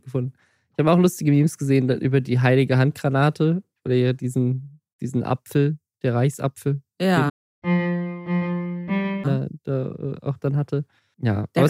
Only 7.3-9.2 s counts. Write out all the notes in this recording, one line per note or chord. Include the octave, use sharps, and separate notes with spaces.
F3
F3
G3